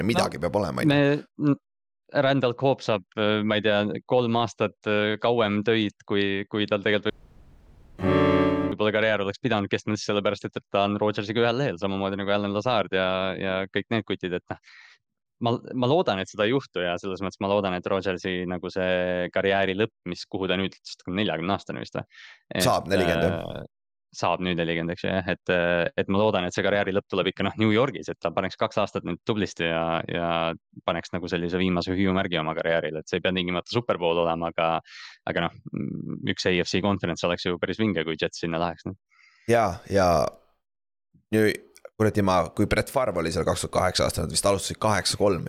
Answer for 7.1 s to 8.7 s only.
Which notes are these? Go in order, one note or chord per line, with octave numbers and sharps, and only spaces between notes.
F#2 D3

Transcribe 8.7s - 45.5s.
võib-olla karjäär oleks pidanud kestma, sellepärast, et, ta on Rodgersiga ühel lehel, samamoodi nagu Alan Lazard ja, ja kõik need kutid, et noh ma, ma loodan, et seda ei juhtu ja selles mõttes ma loodan, et Rodgersi nagu see karjääri lõpp, mis, kuhu ta nüüd, neljakümne aastane vist või? saab nelikümmend jah äh, saab nüüd nelikümmend, eks ju jah, et, et ma loodan, et see karjääri lõpp tuleb ikka noh, New Yorgis, et ta paneks kaks aastat nüüd tublisti ja, ja paneks nagu sellise viimase hüüumärgi oma karjäärile, et see ei pea tingimata superpool olema, aga. aga noh, üks AFC konverents oleks ju päris vinge, kui Jets sinna läheks. ja, ja kuradi ma, kui Brett Favre oli seal kaks tuhat kaheksa aastal, nad vist alustasid kaheksa-kolm